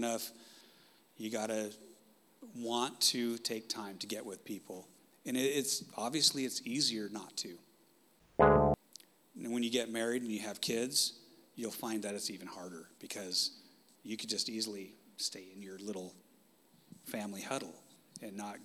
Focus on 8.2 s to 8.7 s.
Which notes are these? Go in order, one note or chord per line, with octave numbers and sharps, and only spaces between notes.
D2 D3 G#3 G#4 B4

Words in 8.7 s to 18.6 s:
And when you get married and you have kids, you'll find that it's even harder because you could just easily stay in your little family huddle and not